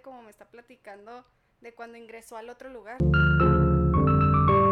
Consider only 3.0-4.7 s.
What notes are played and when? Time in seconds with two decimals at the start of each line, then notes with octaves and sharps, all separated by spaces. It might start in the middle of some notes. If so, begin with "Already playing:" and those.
Already playing: D2 D3 F3
3.14 F6
3.40 D2 C#3 F3 E6
3.94 G1 F2 D3 G3 C#6
4.07 E6
4.21 E6
4.34 D6
4.48 A2 G3 C#6